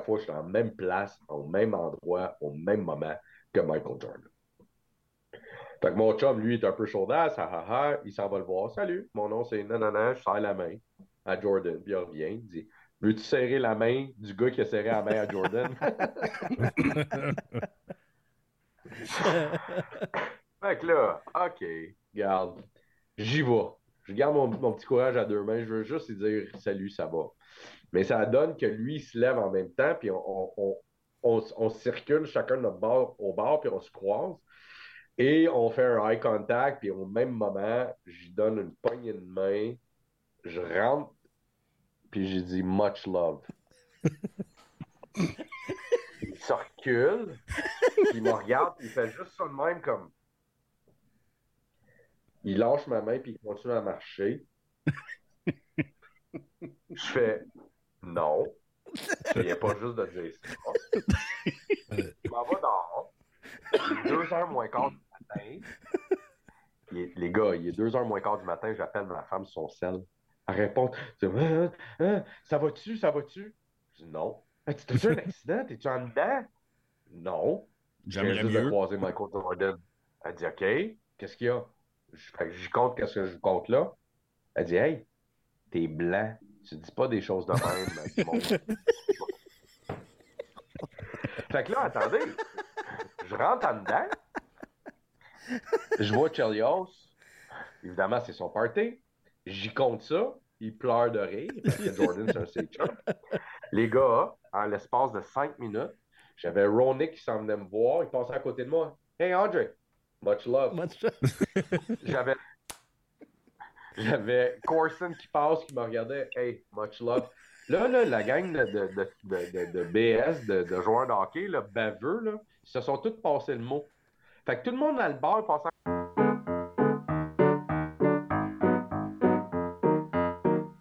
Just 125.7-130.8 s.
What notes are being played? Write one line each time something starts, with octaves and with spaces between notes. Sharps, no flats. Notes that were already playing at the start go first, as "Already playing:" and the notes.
F2
D3 G#3 B3
F2
D3 G#3 B3
D#2
D3 F#3 D4
D#2
D3 F#3 D4
G#1
G#2 F#3 B3
G#1
G#2 F#3 B3
F2
D#3 F#3 A#3
F2
D#3 F#3 A#3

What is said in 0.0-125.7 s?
fois que je suis en même place, au même endroit, au même moment que Michael Jordan. Fait que mon chum, lui, est un peu chaudasse, il s'en va le voir. Salut, mon nom c'est nanana, je serre la main à Jordan, puis il revient, il dit Veux-tu serrer la main du gars qui a serré la main à Jordan? fait que là, OK, garde, j'y vais. Je garde mon, petit courage à deux mains. Je veux juste lui dire salut, ça va. Mais ça donne que lui, il se lève en même temps, puis on, on, circule chacun de notre bord au bord, puis on se croise. Et on fait un eye contact, puis au même moment, je donne une poignée de main, je rentre, puis j'ai dit much love. il se recule, il me regarde, il fait juste ça de même comme. Il lâche ma main, puis il continue à marcher. Je fais non. Il n'y a pas juste de dire ça. Je m'en vais dehors. Il est 2 h moins quart du matin. les gars, il est 2 h moins quart du matin, j'appelle ma femme sur son sel. Elle répond hein, hein, Ça va-tu Ça va-tu? Je dis Non. T'as-tu un accident? T'es-tu en dedans? Non. J'aimerais mieux. croiser Michael Jordan. Elle dit OK, qu'est-ce qu'il y a? Je compte qu'est-ce que je compte là. Elle dit Hey, t'es blanc. Tu dis pas des choses de même. fait que là, attendez. Je rentre en dedans. Je vois Chelios. Évidemment, c'est son party. J'y compte ça. Il pleure de rire parce que Jordan, c'est un Les gars, en l'espace de cinq minutes, j'avais Ronick qui s'en venait me voir. Il passait à côté de moi. Hey, Andre, much love. Much love. J'avais j'avais Corson qui passe, qui me regardait. Hey, much love. Là, là la gang de, de, de, de BS, de, joueurs de hockey, là, baveux, là, ils se sont tous passés le mot. Fait que tout le monde dans le bar passait